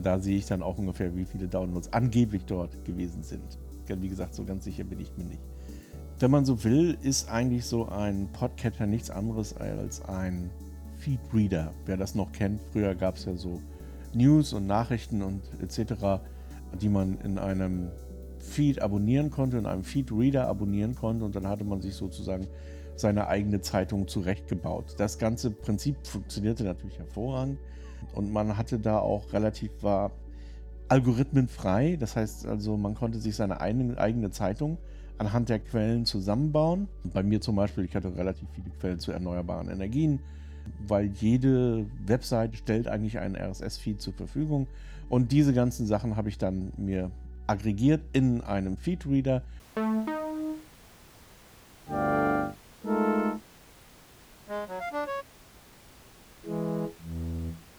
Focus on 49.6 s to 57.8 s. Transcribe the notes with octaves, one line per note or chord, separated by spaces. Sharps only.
A3
D#4
G1 D2 D3 D5 F5 G5
G#3 A3 D#4 F4 A4 A#4
G#3
F#3
F5
D4
C#5
E3 G#3
E2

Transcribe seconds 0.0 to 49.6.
da sehe ich dann auch ungefähr, wie viele Downloads angeblich dort gewesen sind. Wie gesagt, so ganz sicher bin ich mir nicht. Wenn man so will, ist eigentlich so ein Podcatcher nichts anderes als ein Feedreader. Wer das noch kennt, früher gab es ja so News und Nachrichten und etc., die man in einem Feed abonnieren konnte, in einem Feedreader abonnieren konnte und dann hatte man sich sozusagen seine eigene Zeitung zurechtgebaut. Das ganze Prinzip funktionierte natürlich hervorragend und man hatte da auch relativ war algorithmenfrei. Das heißt also, man konnte sich seine eigene Zeitung anhand der Quellen zusammenbauen. Bei mir zum Beispiel, ich hatte relativ viele Quellen zu erneuerbaren Energien, weil jede Website stellt eigentlich einen RSS-Feed zur Verfügung. Und diese ganzen Sachen habe ich dann mir aggregiert in einem Feedreader